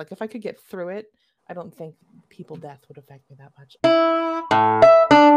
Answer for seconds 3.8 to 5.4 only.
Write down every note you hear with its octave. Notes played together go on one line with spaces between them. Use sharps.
E4
A2
E5
D4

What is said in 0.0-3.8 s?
Like if I could get through it, I don't think people death would affect me that much.